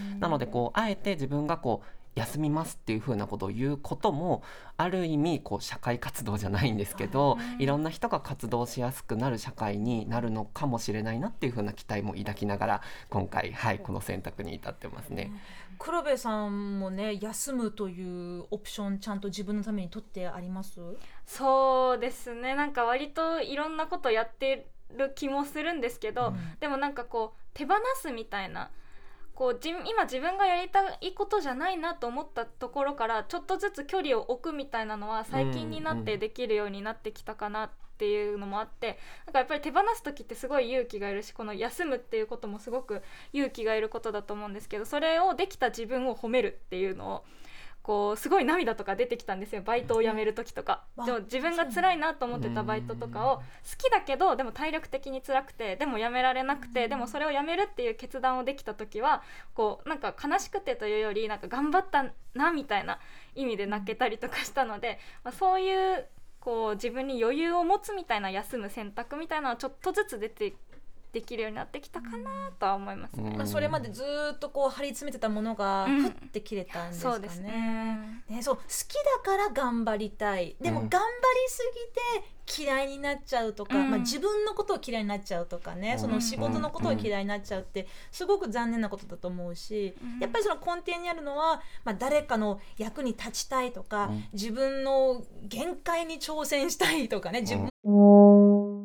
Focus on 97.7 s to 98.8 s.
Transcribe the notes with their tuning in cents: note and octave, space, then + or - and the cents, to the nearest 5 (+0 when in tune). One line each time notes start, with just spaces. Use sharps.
G#3 -35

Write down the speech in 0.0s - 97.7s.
なのでこうあえて自分がこう休みますっていう風なことを言うこともある意味こう社会活動じゃないんですけどいろんな人が活動しやすくなる社会になるのかもしれないなっていう風な期待も抱きながら今回はいこの選択に至ってますね。黒部さんもね休むというオプションちゃんと自分のために取ってあります？そうですね。なんか割といろんなことやってる気もするんですけど、うん。でもなんかこう手放すみたいなこう今自分がやりたいことじゃないなと思ったところからちょっとずつ距離を置くみたいなのは最近になってできるようになってきたかなっていうのもあってなんかやっぱり手放す時ってすごい勇気がいるしこの休むっていうこともすごく勇気がいることだと思うんですけどそれをできた自分を褒めるっていうのをこうすごい涙とか出てきたんですよ。バイトを辞める時とか。うん。でも自分が辛いなと思ってたバイトとかを好きだけどでも体力的に辛くてでも辞められなくてでもそれを辞めるっていう決断をできた時はこうなんか悲しくてというよりなんか頑張ったなみたいな意味で泣けたりとかしたので、まあ、そういうこう自分に余裕を持つみたいな休む選択みたいなのはちょっとずつ出てできるようになってきたかなとは思いますね。まあ、それまでずーっとこう張り詰めてたものがうん。ふって切れたんですかね。そうですね。ねそう好きだから頑張りたい。でもうん。頑張りすぎて嫌いになっちゃうとか、うん。まあ、自分のことを嫌いになっちゃうとかね、うん。その仕事のことを嫌いになっちゃうってすごく残念なことだと思うし、うん。やっぱりその根底にあるのは、まあ、誰かの役に立ちたいとか、うん。自分の限界に挑戦したいとかね、自分うん。